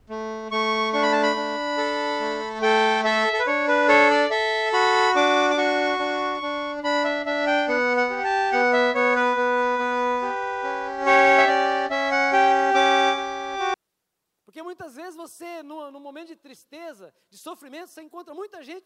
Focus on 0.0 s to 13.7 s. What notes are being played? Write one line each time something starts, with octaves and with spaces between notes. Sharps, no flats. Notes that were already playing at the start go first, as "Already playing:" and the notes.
A3
A3 C#6
D4 C#6
B5
A5
B5
D4
A4
A3
A4 G5
A4 E5
A4
B4
D4 C#5
B4
A4 C#5
D5
A4 E5
F#4 B5
D4 D6
D6
F#4 C#6
D4
D4
D4 B5
E5
D4 E5
G5
B3 F#5
F#5
G4
A5
B3 F#5
E5
B3 C#5
B4
B3
B3
G4
C#4
G4 C#5
E5
C#4 D5
C#4 E5
F#5
G4 G5
C#4 D6
G4
F#4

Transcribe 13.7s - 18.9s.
Porque muitas vezes você, no, no momento de tristeza, de sofrimento, você encontra muita gente